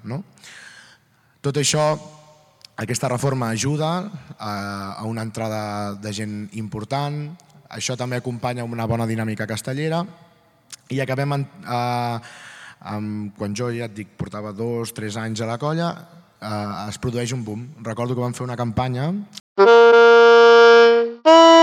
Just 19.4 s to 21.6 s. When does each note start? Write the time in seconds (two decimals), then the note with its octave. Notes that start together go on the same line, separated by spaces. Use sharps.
19.59 G3
19.66 A#3
19.93 A#3
21.27 E4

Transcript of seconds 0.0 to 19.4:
No? Tot això, aquesta reforma ajuda a, a una entrada de gent important, això també acompanya una bona dinàmica castellera i acabem en, eh, amb, quan jo ja et dic portava dos, tres anys a la colla eh, es produeix un boom. Recordo que vam fer una campanya